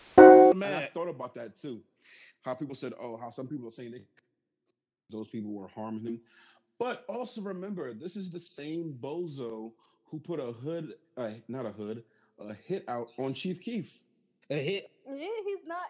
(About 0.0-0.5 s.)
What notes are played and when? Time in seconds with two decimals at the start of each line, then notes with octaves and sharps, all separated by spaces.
0.18 D#4 F#4 C5 F#5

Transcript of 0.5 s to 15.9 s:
and I thought about that too. How people said, "Oh, how some people are saying they, those people were harming him," but also remember, this is the same bozo who put a hood, uh, not a hood, a hit out on Chief Keef. A hit, Yeah, he's not